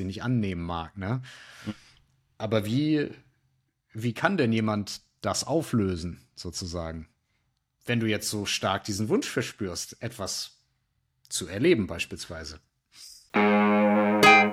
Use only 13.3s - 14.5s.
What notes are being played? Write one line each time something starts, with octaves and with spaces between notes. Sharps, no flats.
G#2
G#4 G5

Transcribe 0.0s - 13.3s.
ich nicht annehmen mag. Ne? Aber wie, wie kann denn jemand das auflösen, sozusagen. Wenn du jetzt so stark diesen Wunsch verspürst, etwas zu erleben, beispielsweise.